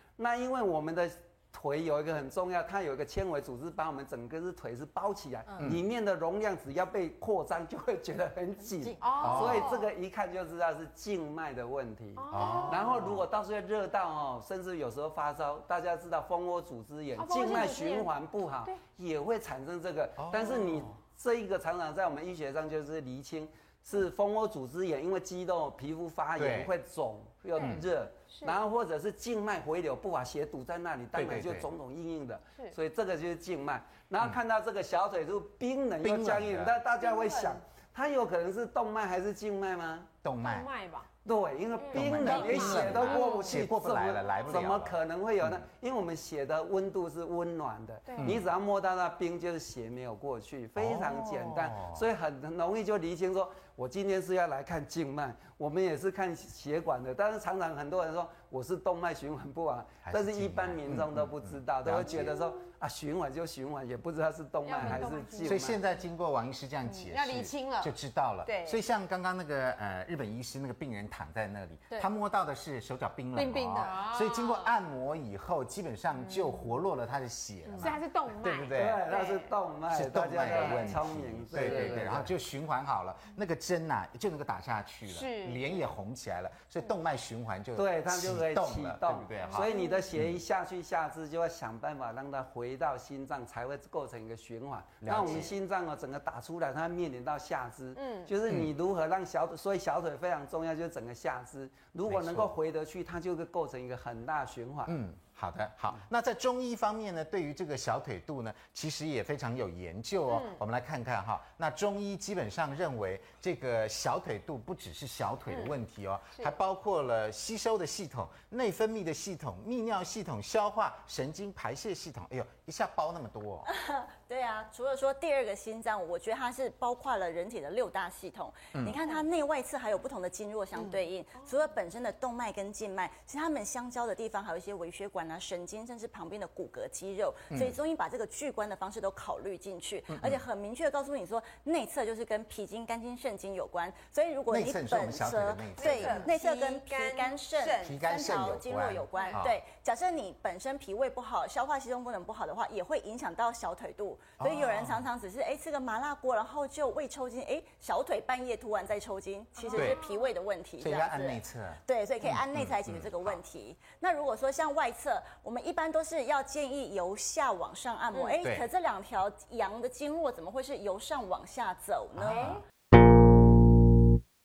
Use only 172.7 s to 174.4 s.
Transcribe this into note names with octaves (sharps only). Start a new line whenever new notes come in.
A#1 A#2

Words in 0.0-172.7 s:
那因为我们的。腿有一个很重要，它有一个纤维组织把我们整个是腿是包起来，嗯、里面的容量只要被扩张，就会觉得很紧，哦、所以这个一看就知道是静脉的问题。哦、然后如果到时候热到哦，甚至有时候发烧，大家知道蜂窝组织炎，静脉循环不好也会产生这个。哦、但是你这一个常常在我们医学上就是厘清。是蜂窝组织炎，因为肌肉皮肤发炎会肿又热，然后或者是静脉回流不把血堵在那里，当然就肿肿硬硬的，所以这个就是静脉。然后看到这个小腿就冰冷又僵硬，那大家会想，它有可能是动脉还是静脉吗？动脉。动脉吧。对，因为冰的，连血都过不去，血过不来了，来不了。怎么可能会有呢？因为我们血的温度是温暖的，你只要摸到那冰，就是血没有过去，非常简单，所以很容易就厘清说，我今天是要来看静脉，我们也是看血管的。但是常常很多人说我是动脉循环不好，但是一般民众都不知道，都会觉得说啊循环就循环，也不知道是动脉还是静脉。所以现在经过王医师这样解释，要厘清了，就知道了。对，所以像刚刚那个呃日本医师那个病人。躺在那里，他摸到的是手脚冰冷，冰冰的，所以经过按摩以后，基本上就活络了他的血了，所以它是动脉，对不对？对，它是动脉，是动脉的问题。聪明，对对对，然后就循环好了，那个针呐就能够打下去了，是脸也红起来了，所以动脉循环就对，它就可以启动，对不对？所以你的血一下去下肢，就要想办法让它回到心脏，才会构成一个循环。那我们心脏啊，整个打出来，它面临到下肢，嗯，就是你如何让小腿，所以小腿非常重要，就是整个下肢。如果能够回得去，它就会构成一个很大循环。嗯。好的，好。那在中医方面呢，对于这个小腿肚呢，其实也非常有研究哦。嗯、我们来看看哈，那中医基本上认为，这个小腿肚不只是小腿的问题哦，嗯、还包括了吸收的系统、内分泌的系统、泌尿系统、消化、神经、排泄系统。哎呦，一下包那么多哦。对啊，除了说第二个心脏，我觉得它是包括了人体的六大系统。嗯、你看它内外侧还有不同的经络相对应，嗯、除了本身的动脉跟静脉，其实它们相交的地方还有一些微血管啊。神经甚至旁边的骨骼肌肉，所以中医把这个巨观的方式都考虑进去，而且很明确的告诉你说，内侧就是跟脾经、肝经、肾经有关。所以如果你本身对内侧。跟脾、肝、肾三条经络有关，对，假设你本身脾胃不好，消化吸收功能不好的话，也会影响到小腿肚。所以有人常常只是哎吃个麻辣锅，然后就胃抽筋，哎小腿半夜突然在抽筋，其实是脾胃的问题。所以要按内侧。对，所以可以按内侧来解决这个问题。那如果说像外侧，我们一般都是要建议由下往上按摩，哎、嗯，可这两条阳的经络怎么会是由上往下走呢？